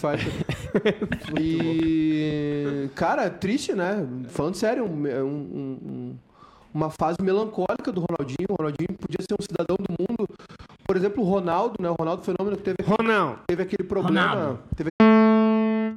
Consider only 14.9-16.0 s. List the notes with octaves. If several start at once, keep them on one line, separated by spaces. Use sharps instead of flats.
A3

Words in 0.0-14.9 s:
Fighter. e. Cara, triste, né? Falando sério, um- um- um- uma fase melancólica do Ronaldinho. O Ronaldinho podia ser um cidadão do mundo. Por exemplo, o Ronaldo, né? O Ronaldo Fenômeno que teve, Ronaldo! teve aquele problema. Ronaldo. Teve